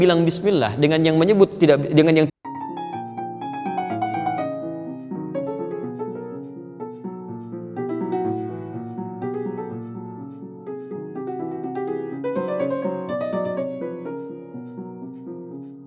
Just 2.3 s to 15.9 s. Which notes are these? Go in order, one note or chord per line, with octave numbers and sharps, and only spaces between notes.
C#3 A#5
A#5
A5
F3
G#5
A#2 G5
F3 G5
C#3 G#5
G#5
F#3 G5
F#5
A2 F5
F#5
E3 G5
F#5
C#3 D#5
E3
C3
D#3 F#3
C#3 C#5
A4
F3 A4
G#4
B2 G#4
A4
F#3
A#4
C#3
F3
B2 A4
F#3
A#2
F3
B2 G4
E4
F#3
F#4
A2
E3
A#2
F#3
B2 G4
G#4
F#3
A4
A#2
F#3
C#3
F#3
C3 G#4
D#3 F#3 G#4
C3 G4
F#4
E3 E4
F#4
C3 F#4
G4
E3 G#4
C#3
B4
F#3 C5
D5
C#3 C#5
C5
F#3 C#5
B2 D5
D#5
F#3 D5
D5
C3 C#5
F3 B4
C#3 A#4
F3
B2
F#3
C3
F3
C#3